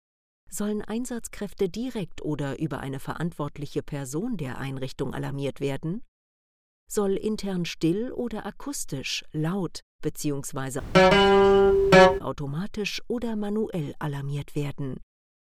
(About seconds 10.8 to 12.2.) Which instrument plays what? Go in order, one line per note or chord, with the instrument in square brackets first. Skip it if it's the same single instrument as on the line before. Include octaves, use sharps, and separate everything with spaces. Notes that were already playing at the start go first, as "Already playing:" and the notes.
[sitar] F#3
G3
F#3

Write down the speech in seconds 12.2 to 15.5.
automatisch oder manuell alarmiert werden.